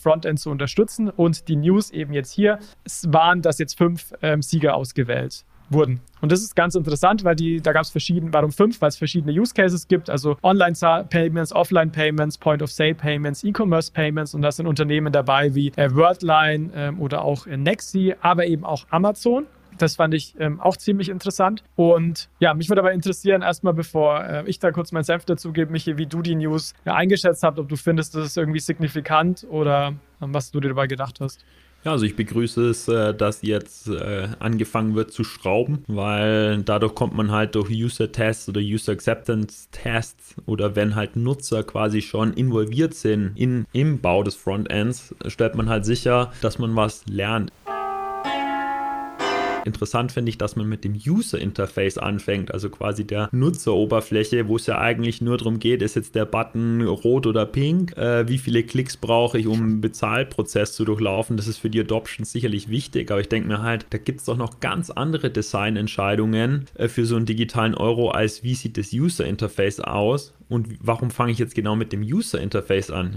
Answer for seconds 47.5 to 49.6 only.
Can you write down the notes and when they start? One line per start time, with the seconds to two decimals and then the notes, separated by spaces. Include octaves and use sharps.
47.67 A3 G4 G#4
48.24 C#4 E4 F4 A4 G#5
49.19 E2 F3 A3 B3 D4 G4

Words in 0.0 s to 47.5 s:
Frontend zu unterstützen. Und die News eben jetzt hier waren, dass jetzt fünf ähm, Sieger ausgewählt wurden. Und das ist ganz interessant, weil die, da gab es verschiedene, warum fünf? Weil es verschiedene Use Cases gibt, also Online-Payments, Offline-Payments, Point-of-Sale-Payments, E-Commerce-Payments und da sind Unternehmen dabei wie äh, Wordline ähm, oder auch äh, Nexi, aber eben auch Amazon. Das fand ich ähm, auch ziemlich interessant. Und ja, mich würde aber interessieren, erstmal bevor äh, ich da kurz meinen Senf dazu gebe, Michi, wie du die News ja, eingeschätzt hast, ob du findest, das ist irgendwie signifikant oder ähm, was du dir dabei gedacht hast. Ja, also ich begrüße es, äh, dass jetzt äh, angefangen wird zu schrauben, weil dadurch kommt man halt durch User-Tests oder User-Acceptance-Tests oder wenn halt Nutzer quasi schon involviert sind in, im Bau des Frontends, stellt man halt sicher, dass man was lernt.